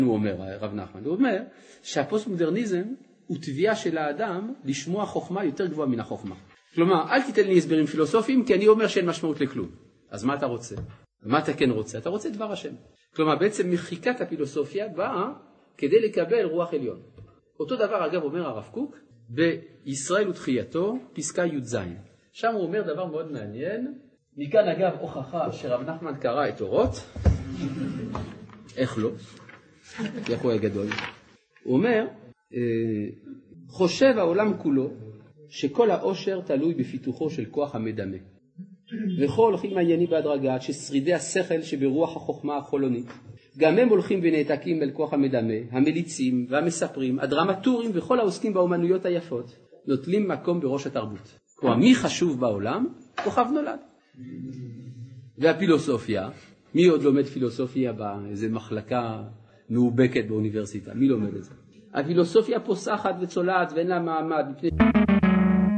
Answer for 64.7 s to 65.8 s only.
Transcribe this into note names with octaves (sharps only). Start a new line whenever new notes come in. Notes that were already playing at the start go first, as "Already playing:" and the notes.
Already playing: D#2
A3 B3
G#3 A#3
G3 A3
F#3 G#3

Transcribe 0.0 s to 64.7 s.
הוא אומר, רב נחמן? הוא אומר שהפוסט-מודרניזם הוא תביעה של האדם לשמוע חוכמה יותר גבוהה מן החוכמה. כלומר, אל תיתן לי הסברים פילוסופיים, כי אני אומר שאין משמעות לכלום. אז מה אתה רוצה? מה אתה כן רוצה? אתה רוצה דבר השם. כלומר, בעצם מחיקת הפילוסופיה באה כדי לקבל רוח עליון. אותו דבר, אגב, אומר הרב קוק, בישראל ותחייתו, פסקה י"ז. שם הוא אומר דבר מאוד מעניין, מכאן אגב הוכחה שרב נחמן קרא את אורות, איך לא? איך הוא היה גדול? הוא אומר, אה, חושב העולם כולו שכל העושר תלוי בפיתוחו של כוח המדמה. וכל הולכים העניינים בהדרגה עד ששרידי השכל שברוח החוכמה החולונית, גם הם הולכים ונעתקים אל כוח המדמה, המליצים והמספרים, הדרמטורים וכל העוסקים באומנויות היפות, נוטלים מקום בראש התרבות. כלומר, מי חשוב בעולם? כוכב נולד. והפילוסופיה, מי עוד לומד פילוסופיה באיזה מחלקה מאובקת באוניברסיטה? מי לומד את זה? הפילוסופיה פוסחת וצולעת ואין לה מעמד מפני